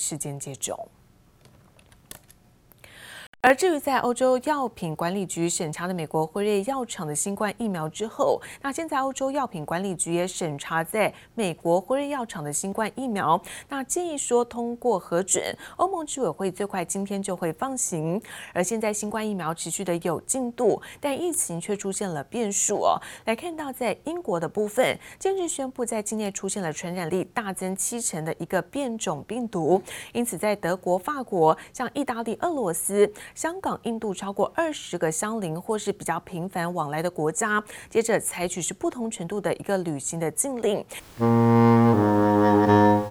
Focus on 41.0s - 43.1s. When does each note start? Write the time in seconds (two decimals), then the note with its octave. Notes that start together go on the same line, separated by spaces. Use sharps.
41.20 A#2
41.93 G#2
42.67 G#2